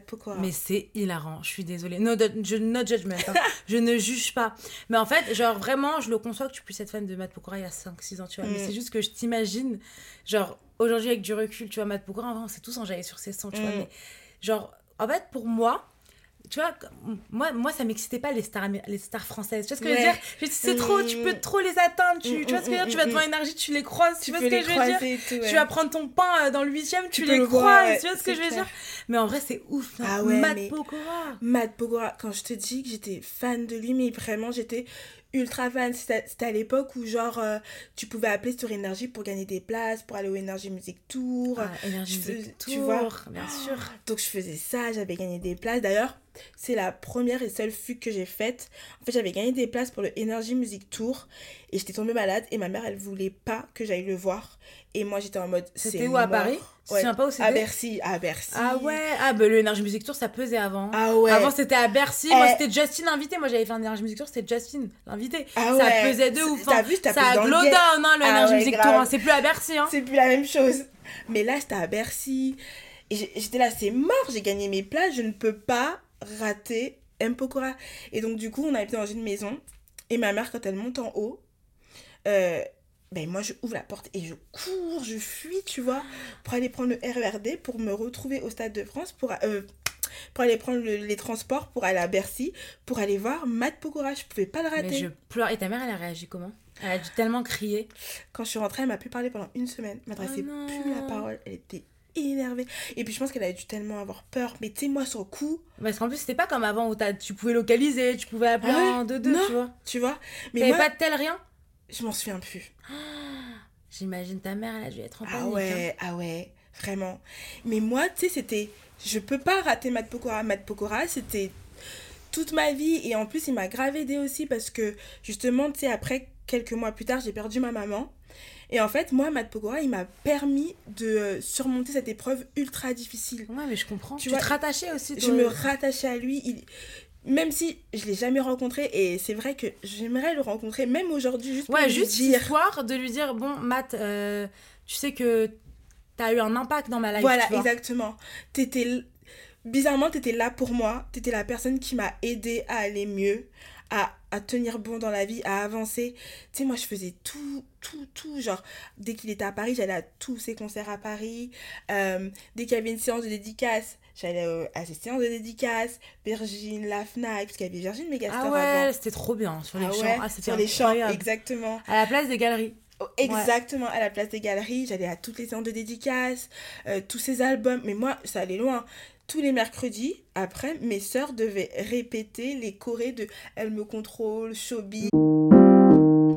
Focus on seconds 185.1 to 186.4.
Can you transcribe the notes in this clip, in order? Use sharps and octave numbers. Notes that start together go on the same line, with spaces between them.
D#3
G3 C4 F4
D#3